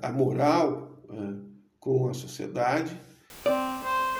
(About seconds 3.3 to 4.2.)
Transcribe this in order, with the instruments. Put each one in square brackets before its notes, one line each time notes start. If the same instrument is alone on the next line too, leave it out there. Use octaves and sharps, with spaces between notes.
[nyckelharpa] C4 [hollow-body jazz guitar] D5
[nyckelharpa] C5